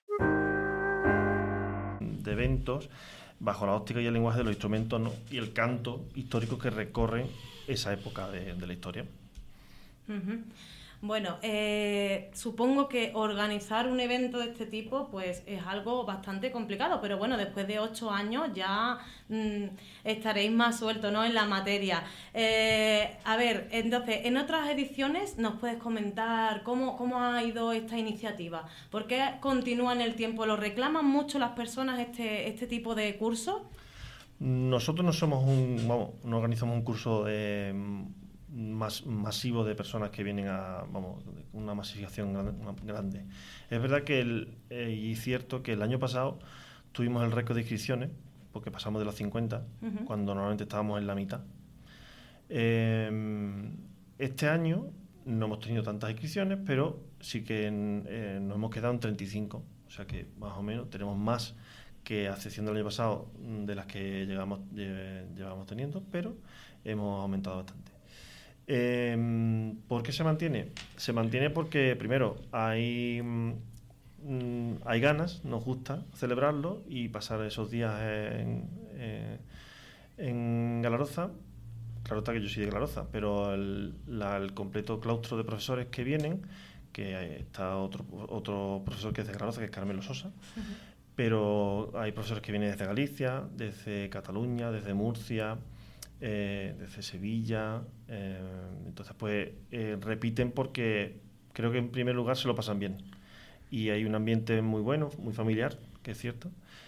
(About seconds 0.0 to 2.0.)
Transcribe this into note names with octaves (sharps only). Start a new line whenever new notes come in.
G#4
G#1 G#2 D#3 G4
G1 G2 D3 G#3